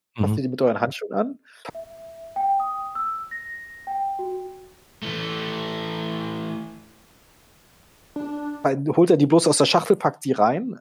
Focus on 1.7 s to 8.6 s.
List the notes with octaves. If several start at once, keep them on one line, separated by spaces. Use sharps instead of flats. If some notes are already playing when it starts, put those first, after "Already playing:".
E5
G5
D#6
E6
A#6
G5
F#4
E3 A3
D4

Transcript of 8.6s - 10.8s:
Holt er die bloß aus der Schachtel, packt die rein?